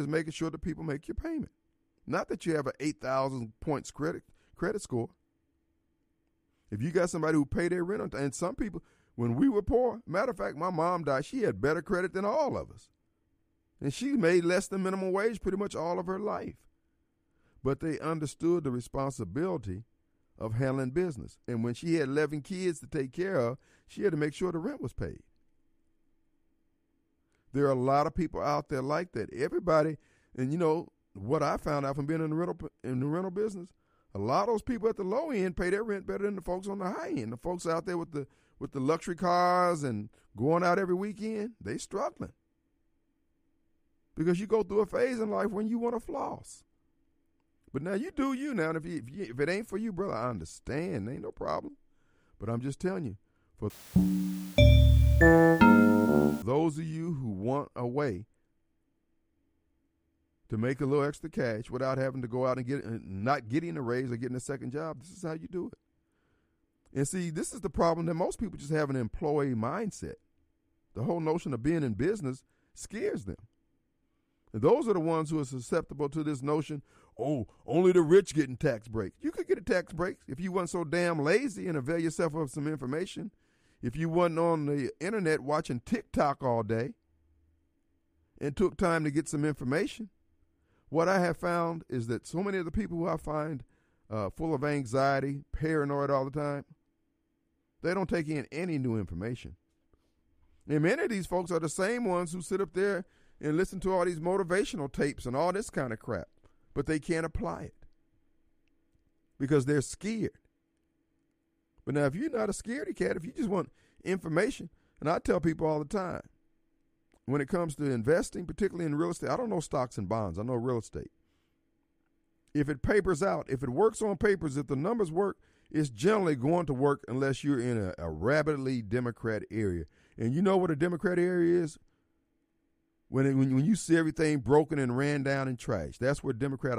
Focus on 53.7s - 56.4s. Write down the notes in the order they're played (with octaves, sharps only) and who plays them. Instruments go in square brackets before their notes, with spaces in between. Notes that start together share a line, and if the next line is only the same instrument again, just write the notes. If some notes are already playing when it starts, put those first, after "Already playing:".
[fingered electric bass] F#3 D4
[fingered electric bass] C#2 A2 C4 [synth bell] D5
[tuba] E3 [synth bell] A6
[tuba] G#2 [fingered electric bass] G3 [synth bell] A#3
[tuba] D2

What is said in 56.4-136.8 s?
those of you who want a way to make a little extra cash without having to go out and get uh, not getting a raise or getting a second job, this is how you do it. And see, this is the problem that most people just have an employee mindset. The whole notion of being in business scares them. And those are the ones who are susceptible to this notion, oh, only the rich getting tax breaks. You could get a tax break if you weren't so damn lazy and avail yourself of some information. If you wasn't on the internet watching TikTok all day and took time to get some information. What I have found is that so many of the people who I find uh, full of anxiety, paranoid all the time, they don't take in any new information. And many of these folks are the same ones who sit up there and listen to all these motivational tapes and all this kind of crap, but they can't apply it because they're scared. But now, if you're not a scaredy cat, if you just want information, and I tell people all the time, when it comes to investing, particularly in real estate, I don't know stocks and bonds, I know real estate. If it papers out, if it works on papers, if the numbers work, it's generally going to work unless you're in a, a rapidly Democrat area. And you know what a Democrat area is? When, it, when when you see everything broken and ran down and trashed, that's where Democrat